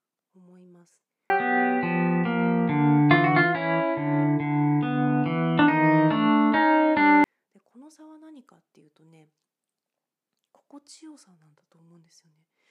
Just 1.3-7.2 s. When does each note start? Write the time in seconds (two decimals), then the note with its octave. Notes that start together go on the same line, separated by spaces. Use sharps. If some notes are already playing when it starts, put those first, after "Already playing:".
Already playing: F#3 G4
1.40 B3
1.83 F3
2.25 A#3
2.69 D3
3.11 E3 F4
3.24 F#4
3.36 F4
3.55 C#4 E4
3.97 D3
4.40 D3
4.83 B3
5.26 E3
5.59 D4
5.68 D#3 D#4
6.10 A3 D4
6.54 C#4 D#4
6.97 G3 D4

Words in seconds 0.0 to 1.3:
思います。